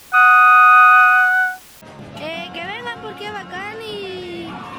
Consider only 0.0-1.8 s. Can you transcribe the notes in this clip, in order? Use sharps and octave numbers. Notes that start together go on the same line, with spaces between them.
F#5 D#6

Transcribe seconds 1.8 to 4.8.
Eh, que vengan porque es bacán y